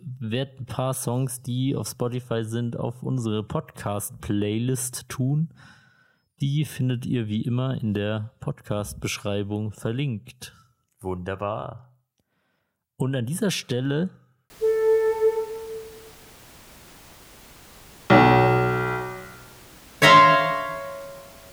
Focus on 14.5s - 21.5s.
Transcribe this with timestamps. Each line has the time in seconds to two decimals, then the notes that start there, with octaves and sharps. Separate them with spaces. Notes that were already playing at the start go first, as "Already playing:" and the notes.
14.61 A4
18.10 B1
20.02 C#5 E5 F5 A#5 C6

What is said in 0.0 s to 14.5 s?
werde ein paar Songs, die auf Spotify sind, auf unsere Podcast-Playlist tun. Die findet ihr wie immer in der Podcast-Beschreibung verlinkt. Wunderbar. Und an dieser Stelle